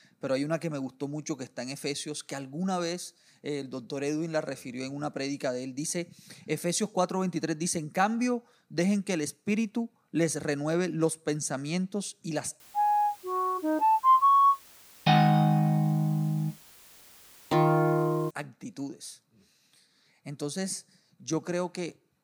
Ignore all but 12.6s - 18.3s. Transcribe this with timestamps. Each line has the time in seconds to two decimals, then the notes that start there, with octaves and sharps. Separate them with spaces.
12.74 G#5
13.24 F#4
13.61 D#4
13.80 A5
14.03 C6
14.21 C#6
15.07 D#3 G#3 D#5 F#5
17.51 D#3 F4